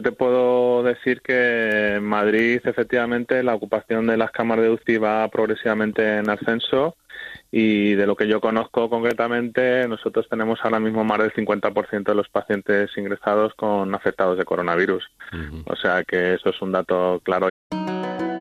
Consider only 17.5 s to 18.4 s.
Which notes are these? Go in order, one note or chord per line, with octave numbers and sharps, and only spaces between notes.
F#3 D#4
F#3
B3
B3 E4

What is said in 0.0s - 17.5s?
te puedo decir que en Madrid, efectivamente, la ocupación de las cámaras de UCI va progresivamente en ascenso y de lo que yo conozco concretamente, nosotros tenemos ahora mismo más del 50% de los pacientes ingresados con afectados de coronavirus. O sea que eso es un dato claro